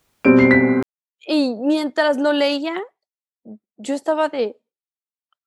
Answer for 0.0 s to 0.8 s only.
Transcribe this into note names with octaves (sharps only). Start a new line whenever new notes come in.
B2 G3 C4 D7
C7
B6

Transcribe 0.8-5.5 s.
Y mientras lo leía, yo estaba de,